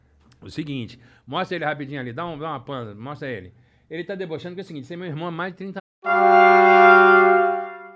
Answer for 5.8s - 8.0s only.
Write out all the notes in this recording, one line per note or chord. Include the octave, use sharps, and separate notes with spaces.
G3 F#4 F5